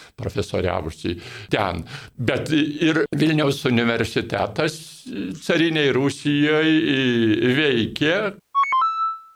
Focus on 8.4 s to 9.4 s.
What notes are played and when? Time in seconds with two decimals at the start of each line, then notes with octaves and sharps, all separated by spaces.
8.54 C#6
8.63 C#7
8.72 C6
8.81 E6